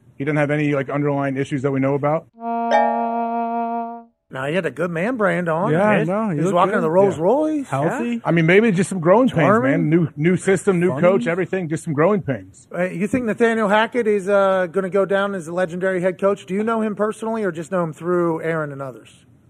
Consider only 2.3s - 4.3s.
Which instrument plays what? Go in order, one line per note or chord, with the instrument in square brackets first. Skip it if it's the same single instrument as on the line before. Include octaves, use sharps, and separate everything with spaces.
[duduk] A#3
[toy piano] D5 E5 G#5